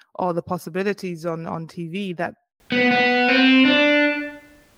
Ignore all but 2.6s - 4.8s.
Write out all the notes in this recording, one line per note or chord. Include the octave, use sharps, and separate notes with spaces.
B3
B3
C4
D4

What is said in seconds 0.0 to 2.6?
all the possibilities on on TV that